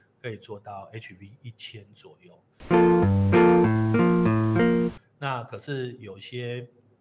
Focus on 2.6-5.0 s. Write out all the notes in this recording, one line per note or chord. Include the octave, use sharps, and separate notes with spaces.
F3 A#3 F4 A4
G2
F3 A#3 F4 A4
A2
F3 A#3
A2
F3 A#3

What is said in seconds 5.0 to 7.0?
那可是有些